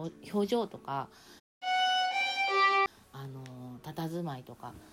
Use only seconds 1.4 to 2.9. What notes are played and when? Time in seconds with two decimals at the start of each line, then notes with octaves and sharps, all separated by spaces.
1.65 F#5
2.13 G5
2.50 G4